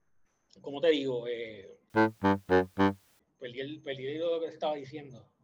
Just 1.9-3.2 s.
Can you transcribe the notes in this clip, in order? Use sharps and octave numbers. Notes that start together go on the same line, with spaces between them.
A2
G2
F#2
G2